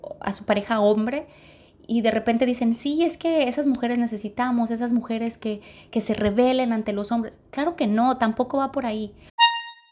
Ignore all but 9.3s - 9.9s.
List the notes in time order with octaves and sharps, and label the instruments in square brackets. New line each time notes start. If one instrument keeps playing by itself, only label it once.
[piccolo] A#5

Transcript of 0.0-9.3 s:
a su pareja hombre, y de repente dicen, sí, es que esas mujeres necesitamos, esas mujeres que, que se rebelen ante los hombres. Claro que no, tampoco va por ahí,